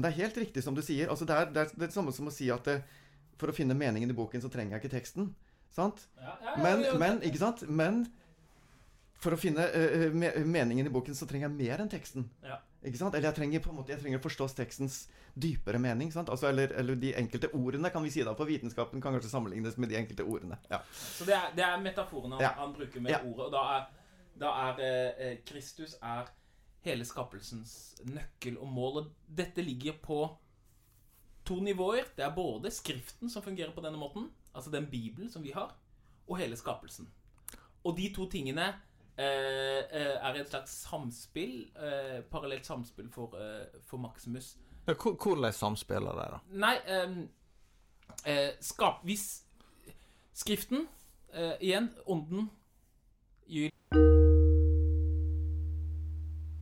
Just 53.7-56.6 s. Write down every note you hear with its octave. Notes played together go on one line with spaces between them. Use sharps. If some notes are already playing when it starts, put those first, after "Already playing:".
D#2 D#4 A#4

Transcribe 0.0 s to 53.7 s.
det er helt riktig som du sier. Altså det, er, det er det samme som å si at det, for å finne meningen i boken, så trenger jeg ikke teksten. Sant? Ja, ja, ja, Men, men, ikke sant? Men for å finne uh, me meningen i boken, så trenger jeg mer enn teksten. Ja. Ikke sant? Eller jeg trenger på en måte Jeg trenger å forstå tekstens dypere mening. Sant? Altså, eller, eller de enkelte ordene, kan vi si da. For vitenskapen kan kanskje sammenlignes med de enkelte ordene. Ja. Så det er, det er metaforen han, han bruker med Ja. ordet. Og da er, da er eh, eh, Kristus er hele skapelsens nøkkel og mål. Og dette ligger på to nivåer. Det er både Skriften som fungerer på denne måten, altså den Bibelen som vi har, og hele skapelsen. Og de to tingene er et slags samspill, eh, parallelt samspill for, eh, for Maximus. Ja, Hvordan samspiller de, da? Nei ehm, eh, skap, Hvis Skriften eh, Igjen, ånden gir